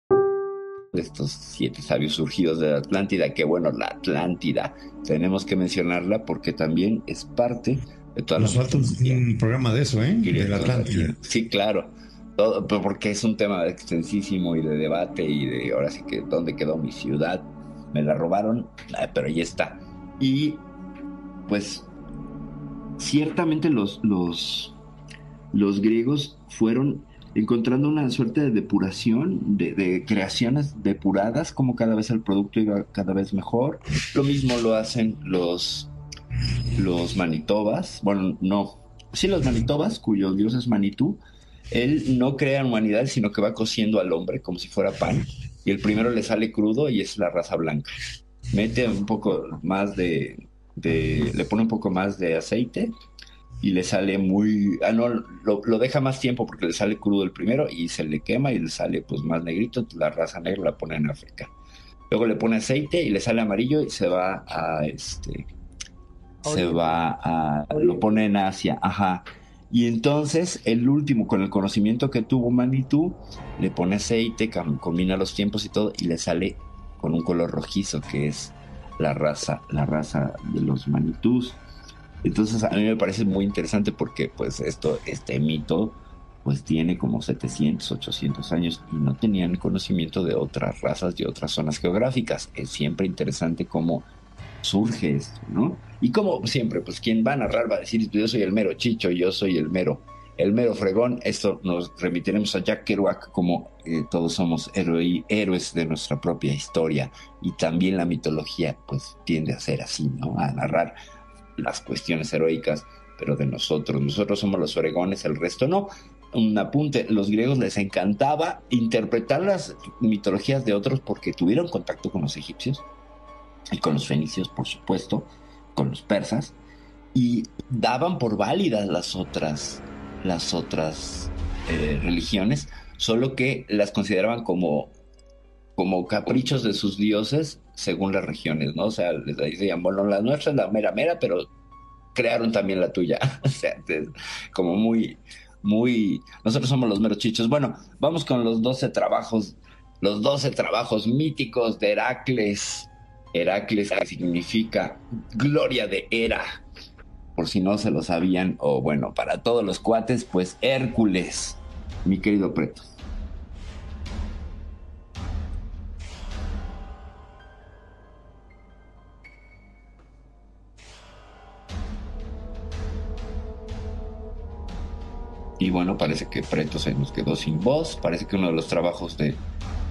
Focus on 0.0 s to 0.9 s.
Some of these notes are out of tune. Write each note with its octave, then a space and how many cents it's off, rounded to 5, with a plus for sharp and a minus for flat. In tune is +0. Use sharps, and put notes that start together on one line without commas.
G4 +5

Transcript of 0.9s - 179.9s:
De estos siete sabios surgidos de la Atlántida, que bueno, la Atlántida, tenemos que mencionarla porque también es parte de toda Nos falta un, programa de eso, ¿eh? De la Atlántida. Sí, claro. Todo, porque es un tema extensísimo y de debate y de ahora sí que dónde quedó mi ciudad, me la robaron, ah, pero ahí está. Y pues ciertamente los, los, los griegos fueron encontrando una suerte de depuración, de, creaciones depuradas, como cada vez el producto iba cada vez mejor. Lo mismo lo hacen los, los manitobas, bueno, no, sí los manitobas, cuyo dios es Manitú, él no crea humanidad, sino que va cociendo al hombre como si fuera pan, y el primero le sale crudo y es la raza blanca. Mete un poco más de, de le pone un poco más de aceite y le sale muy, ah no, lo, deja más tiempo porque le sale crudo el primero y se le quema y le sale pues más negrito, la raza negra la pone en África. Luego le pone aceite y le sale amarillo y se va a este, se va a, lo pone en Asia, ajá. Y entonces el último, con el conocimiento que tuvo Manitou, le pone aceite, combina los tiempos y todo, y le sale con un color rojizo, que es la raza, la raza de los Manitús. Entonces a mí me parece muy interesante porque pues esto, este mito pues tiene como 700, 800 años y no tenían conocimiento de otras razas y otras zonas geográficas. Es siempre interesante cómo surge esto, ¿no? Y como siempre, pues quien va a narrar va a decir, yo soy el mero chicho, yo soy el mero, el mero fregón. Esto nos remitiremos a Jack Kerouac como eh, todos somos héroes de nuestra propia historia y también la mitología pues tiende a ser así, ¿no? A narrar las cuestiones heroicas, pero de nosotros. Nosotros somos los oregones, el resto no. Un apunte, los griegos les encantaba interpretar las mitologías de otros porque tuvieron contacto con los egipcios y con los fenicios, por supuesto, con los persas, y daban por válidas las otras, las otras eh, religiones, solo que las consideraban como como caprichos de sus dioses según las regiones, ¿no? O sea, les decían, bueno, la nuestra es la mera mera, pero crearon también la tuya. o sea, como muy, muy, nosotros somos los meros chichos. Bueno, vamos con los 12 trabajos, los 12 trabajos míticos de Heracles. Heracles que significa gloria de Hera. Por si no se lo sabían, o bueno, para todos los cuates, pues Hércules, mi querido Preto. Y bueno, parece que Preto se nos quedó sin voz. Parece que uno de los trabajos de